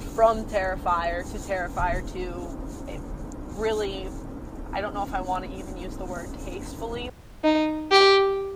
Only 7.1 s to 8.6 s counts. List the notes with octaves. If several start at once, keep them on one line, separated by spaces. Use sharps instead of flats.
D#4
G4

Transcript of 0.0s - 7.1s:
from Terrifier to Terrifier 2 it really I don't know if I want to even use the word tastefully